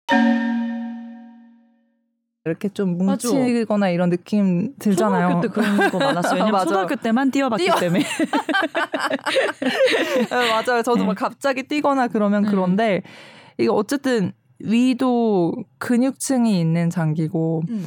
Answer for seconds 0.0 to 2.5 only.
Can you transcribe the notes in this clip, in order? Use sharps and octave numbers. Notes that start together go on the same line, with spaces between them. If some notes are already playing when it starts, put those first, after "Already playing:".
A#3 C#4 C#5 A#5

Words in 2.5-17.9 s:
이렇게 좀 맞아. 뭉치거나 이런 느낌 들잖아요. 초등학교 때 그런 거 많았어요. 왜냐면 맞아요. 초등학교 때만 뛰어봤기 뛰어- 때문에. 네, 맞아요. 저도 막 갑자기 뛰거나 그러면 음. 그런데 이게 어쨌든 위도 근육층이 있는 장기고